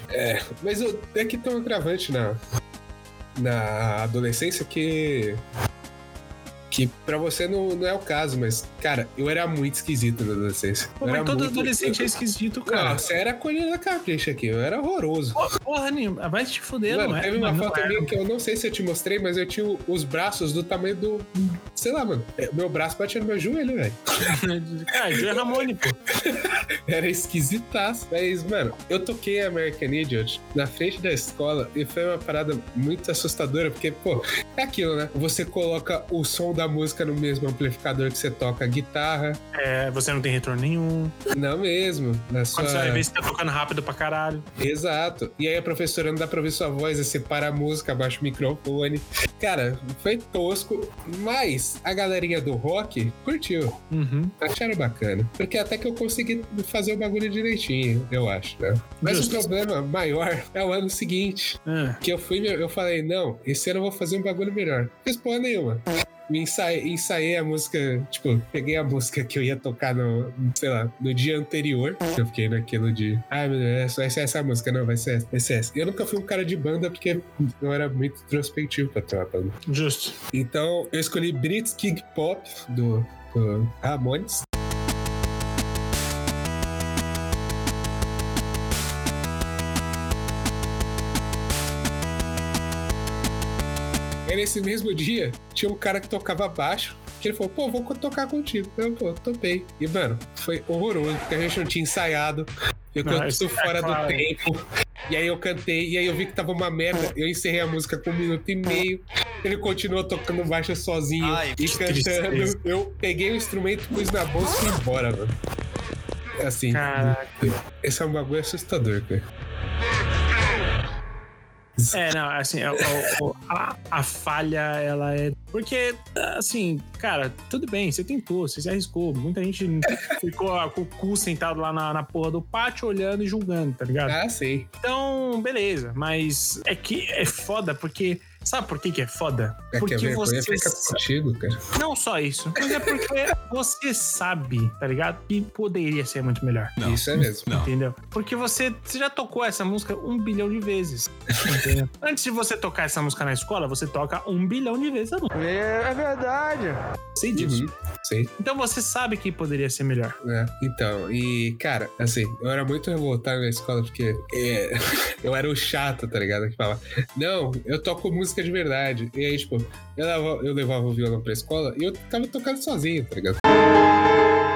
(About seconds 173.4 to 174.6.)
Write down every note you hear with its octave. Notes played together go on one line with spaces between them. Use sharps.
F#2 D#3 G#3 A4
G#4
A4
G#4